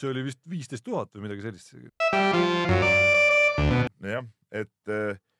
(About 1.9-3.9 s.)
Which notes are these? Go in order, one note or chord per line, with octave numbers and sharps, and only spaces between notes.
E5
G3
F3
F#2
D5
D5
D5
D2
B2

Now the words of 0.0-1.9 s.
see oli vist viisteist tuhat või midagi sellist.